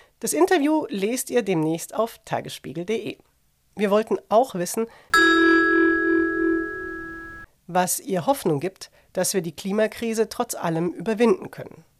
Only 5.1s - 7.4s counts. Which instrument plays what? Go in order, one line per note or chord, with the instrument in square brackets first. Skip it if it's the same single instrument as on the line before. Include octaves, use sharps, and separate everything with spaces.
[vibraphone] E4 F#4 G#4 [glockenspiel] E6 G#6